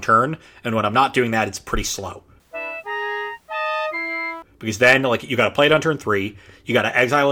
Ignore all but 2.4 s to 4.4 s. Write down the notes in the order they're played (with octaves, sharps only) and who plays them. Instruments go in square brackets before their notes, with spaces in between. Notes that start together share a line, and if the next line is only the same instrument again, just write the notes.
[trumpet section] D4 E4 B4 [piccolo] E5
[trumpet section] G#4 [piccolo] A#5
[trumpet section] D#5 [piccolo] A5
[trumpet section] E4 [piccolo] C7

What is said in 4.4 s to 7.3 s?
Because then, like, you got to play it on turn three, you got to exile